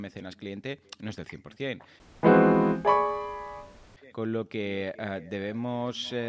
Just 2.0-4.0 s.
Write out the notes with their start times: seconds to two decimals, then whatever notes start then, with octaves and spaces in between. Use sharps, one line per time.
2.23 E3 F3 G#3 B3 C4 F#4
2.85 G#4 D5 B5 C#6